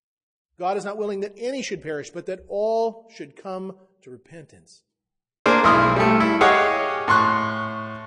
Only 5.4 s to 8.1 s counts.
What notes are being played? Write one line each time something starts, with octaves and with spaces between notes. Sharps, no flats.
A#3 D4 G#4 C5
B1 G#3 E4 C6 D#6 F6
G3 A3
E4
G4 G#4 C#5 D#5 F5 F#5
A2 C6 C#6 F#6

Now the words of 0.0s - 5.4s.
God is not willing that any should perish, but that all should come to repentance.